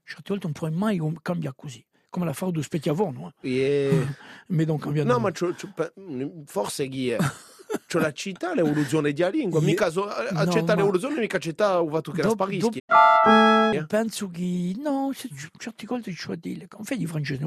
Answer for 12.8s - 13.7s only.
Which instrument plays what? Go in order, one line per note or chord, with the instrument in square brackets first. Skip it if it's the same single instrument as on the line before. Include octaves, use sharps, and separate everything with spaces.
[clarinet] E5 [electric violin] F5 [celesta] A5 D6 F6
[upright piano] A3 [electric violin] G#5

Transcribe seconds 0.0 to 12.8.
Certe volte non puoi mai cambiare così. Come la fare due specchiavano. Eh. E... Ma non cambia No, ma forse chi è? C'ho la città, l'evoluzione di lingua. Io- Mica so, accetta ma- l'evoluzione, mica accetta o fatto che la Dopo, sparischi.